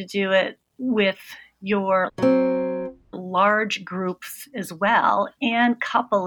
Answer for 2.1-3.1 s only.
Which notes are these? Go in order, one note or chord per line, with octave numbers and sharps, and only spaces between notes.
F#3 C4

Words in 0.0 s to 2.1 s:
to do it with your